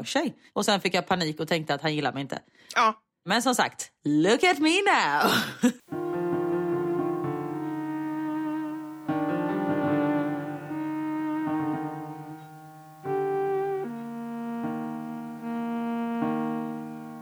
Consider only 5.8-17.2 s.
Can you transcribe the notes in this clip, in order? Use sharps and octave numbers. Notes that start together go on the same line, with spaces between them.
D#3 F4
F3
D#3
F3
D3
D#3
D3
D#4
D#3 D4
F3
G3
D#3
D#3
D3
D#4
D#3
D3
D#3
D3 G4
A#3
D#3
A#3
D#3